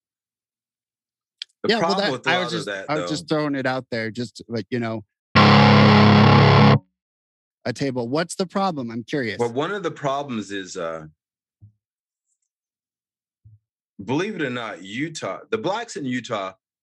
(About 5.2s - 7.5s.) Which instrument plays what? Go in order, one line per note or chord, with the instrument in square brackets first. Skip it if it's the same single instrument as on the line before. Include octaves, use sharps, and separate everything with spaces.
[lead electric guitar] C#2 G#2